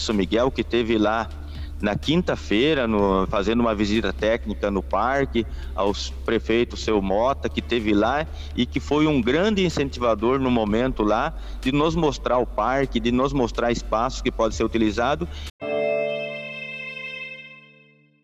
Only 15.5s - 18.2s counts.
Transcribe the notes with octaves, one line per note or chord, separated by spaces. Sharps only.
D3 A3 G4 C5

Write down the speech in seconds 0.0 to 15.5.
São Miguel que teve lá na quinta-feira, fazendo uma visita técnica no parque, aos prefeitos seu Mota, que teve lá e que foi um grande incentivador no momento lá de nos mostrar o parque, de nos mostrar espaços que pode ser utilizado